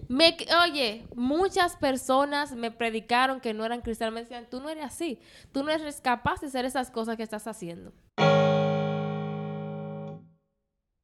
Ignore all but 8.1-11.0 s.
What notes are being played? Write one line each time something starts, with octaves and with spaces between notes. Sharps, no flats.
G#2 D#3 C#4